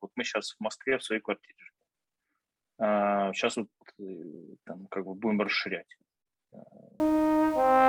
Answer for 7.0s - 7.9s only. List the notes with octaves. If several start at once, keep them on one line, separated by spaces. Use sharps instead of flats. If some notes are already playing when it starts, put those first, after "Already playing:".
Already playing: D#4
C4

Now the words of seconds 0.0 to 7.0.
Вот мы сейчас в Москве в своей квартире живем. А, сейчас вот э, там как бы будем расширять. А,